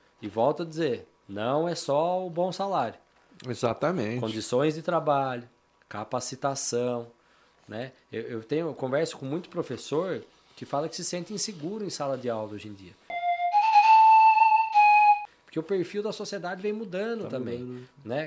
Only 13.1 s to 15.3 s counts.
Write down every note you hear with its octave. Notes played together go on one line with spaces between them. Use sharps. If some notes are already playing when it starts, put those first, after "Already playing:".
Already playing: F5
G#5
A5
G#5
A5
G#5